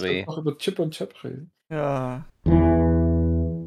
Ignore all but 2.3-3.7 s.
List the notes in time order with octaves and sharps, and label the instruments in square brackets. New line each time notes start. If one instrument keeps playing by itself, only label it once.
[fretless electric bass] E2 E3